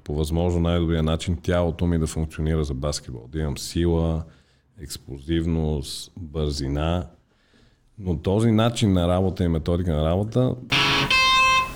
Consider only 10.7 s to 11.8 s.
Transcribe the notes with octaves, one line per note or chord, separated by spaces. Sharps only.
C#3 E3
C5